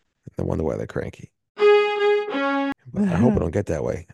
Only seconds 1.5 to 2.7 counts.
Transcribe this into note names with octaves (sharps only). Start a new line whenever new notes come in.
G#4
G#4
C#4